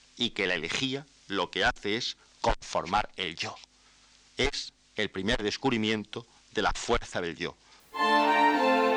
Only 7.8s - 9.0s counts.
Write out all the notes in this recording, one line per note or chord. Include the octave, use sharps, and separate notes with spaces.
A3 D4 F4 A4 A5 C6
G5 A#5
A3 C4 F4 A4 F5 A5